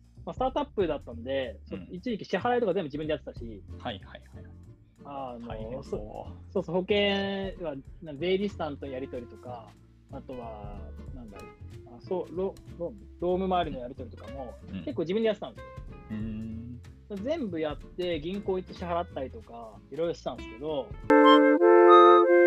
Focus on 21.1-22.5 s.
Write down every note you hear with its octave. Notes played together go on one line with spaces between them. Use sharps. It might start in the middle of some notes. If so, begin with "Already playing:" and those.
Already playing: D4 A4 C5
C6
F4 A4 C5
D#6
F4 C5